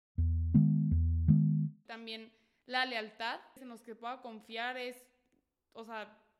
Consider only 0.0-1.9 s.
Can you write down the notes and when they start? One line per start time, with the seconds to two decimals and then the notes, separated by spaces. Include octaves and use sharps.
0.18 E2
0.54 D#3 G#3 B3
0.91 E2
1.28 D#3 G#3 B3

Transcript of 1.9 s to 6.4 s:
También la lealtad en los que pueda confiar es, o sea,